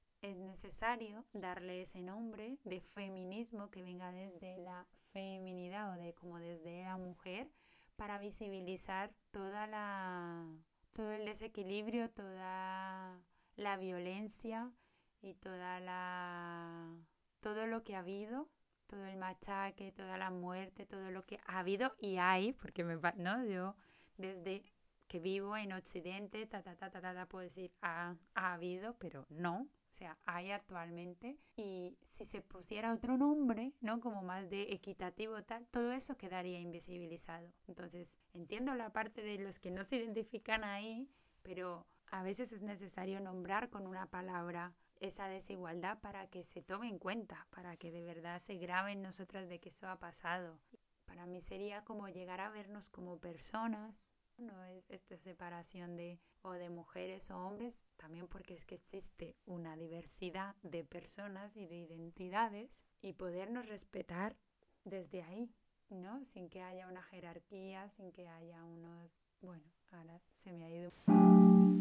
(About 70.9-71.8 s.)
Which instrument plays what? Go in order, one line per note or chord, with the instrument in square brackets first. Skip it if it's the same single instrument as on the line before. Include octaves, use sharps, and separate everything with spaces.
[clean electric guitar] F#3 A3 D4 G4 G5 G#5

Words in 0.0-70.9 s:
Es necesario darle ese nombre de feminismo que venga desde la feminidad o de como desde la mujer para visibilizar toda la todo el desequilibrio, toda la violencia y toda la todo lo que ha habido todo el machaque, toda la muerte, todo lo que ha habido y hay, porque me no, yo desde que vivo en Occidente, ta, ta, ta, ta, ta, puedo decir, ha, ha habido, pero no, o sea, hay actualmente. Y si se pusiera otro nombre, ¿no? Como más de equitativo, tal, todo eso quedaría invisibilizado. Entonces, entiendo la parte de los que no se identifican ahí, pero a veces es necesario nombrar con una palabra esa desigualdad para que se tome en cuenta, para que de verdad se grabe en nosotras de que eso ha pasado Para mí sería como llegar a vernos como personas, no es esta separación de o de mujeres o hombres, también porque es que existe una diversidad de personas y de identidades y podernos respetar desde ahí, ¿no? Sin que haya una jerarquía, sin que haya unos, bueno, ahora se me ha ido